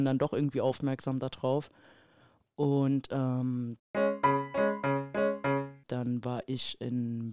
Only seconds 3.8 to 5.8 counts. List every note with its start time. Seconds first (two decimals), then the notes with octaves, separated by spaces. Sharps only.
3.95 G#3 C#4
4.23 C#3 B5
4.54 G#3 C#4
4.84 C#3
5.14 G#3 C#4
5.44 C#3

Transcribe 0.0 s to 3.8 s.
dann doch irgendwie aufmerksam darauf. Und ähm,